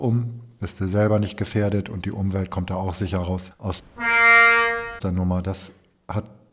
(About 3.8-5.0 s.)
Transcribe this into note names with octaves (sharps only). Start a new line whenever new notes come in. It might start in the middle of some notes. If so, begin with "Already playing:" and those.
A#3